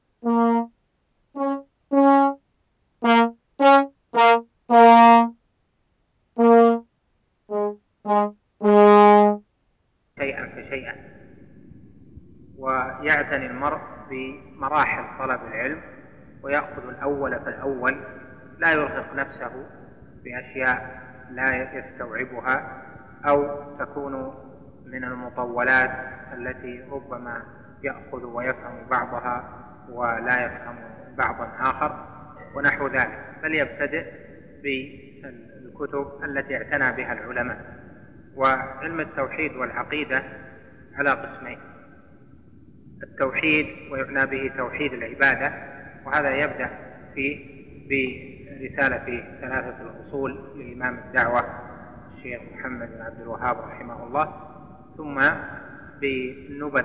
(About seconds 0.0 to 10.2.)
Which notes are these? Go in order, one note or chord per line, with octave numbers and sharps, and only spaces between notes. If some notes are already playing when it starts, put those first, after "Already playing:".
A#3
C#4
C#4
A#3
C#4
A#3
A#3
A#3
G#3
G#3
G#3